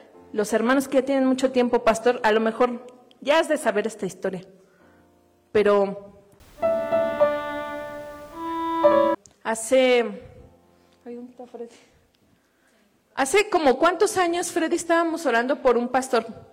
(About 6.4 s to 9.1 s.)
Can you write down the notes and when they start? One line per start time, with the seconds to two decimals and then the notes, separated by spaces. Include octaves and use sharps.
6.62 D4 E5
6.92 E5
7.20 D5
8.35 E4
8.83 D5
8.91 C#5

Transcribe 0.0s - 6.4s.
los hermanos que ya tienen mucho tiempo, pastor, a lo mejor ya has de saber esta historia, pero